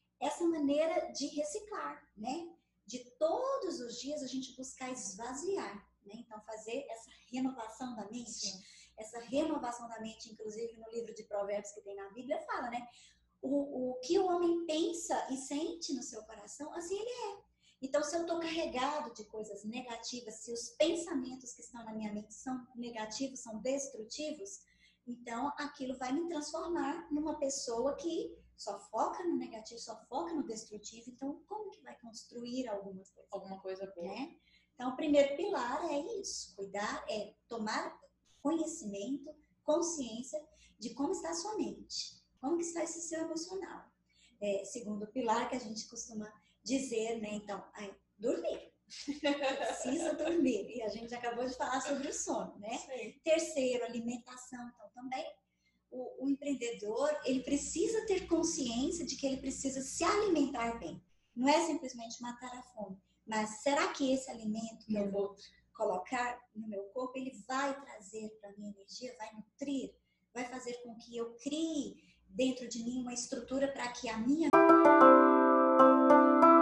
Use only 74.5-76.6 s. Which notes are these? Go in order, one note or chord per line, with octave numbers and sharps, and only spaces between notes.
E4 G4
E4
D4
C4
C4
D4
E4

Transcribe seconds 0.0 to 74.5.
essa maneira de reciclar, né? De todos os dias a gente buscar esvaziar né? Então, fazer essa renovação da mente, Sim. essa renovação da mente, inclusive no livro de Provérbios que tem na Bíblia, fala, né? O, o que o homem pensa e sente no seu coração, assim ele é. Então, se eu estou carregado de coisas negativas, se os pensamentos que estão na minha mente são negativos, são destrutivos, então aquilo vai me transformar numa pessoa que só foca no negativo, só foca no destrutivo. Então, como que vai construir alguma coisa? Alguma coisa boa. Né? Então, o primeiro pilar é isso: cuidar, é tomar conhecimento, consciência de como está a sua mente, como que está esse seu emocional. É, segundo pilar que a gente costuma dizer, né? Então, dormir. Precisa dormir. E a gente acabou de falar sobre o sono, né? Sim. Terceiro, alimentação. Então, também o, o, empreendedor ele precisa ter consciência de que ele precisa se alimentar bem. Não é simplesmente matar a fome. Mas será que esse alimento que eu vou colocar no meu corpo, ele vai trazer para minha energia, vai nutrir, vai fazer com que eu crie dentro de mim uma estrutura para que a minha